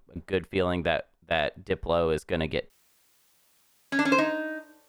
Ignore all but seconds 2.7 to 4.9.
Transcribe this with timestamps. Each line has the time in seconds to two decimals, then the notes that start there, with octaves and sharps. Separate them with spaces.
3.92 C#4
3.99 D4
4.05 C#4
4.12 C5
4.18 D#4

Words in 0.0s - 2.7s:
a good feeling that that Diplo is going to get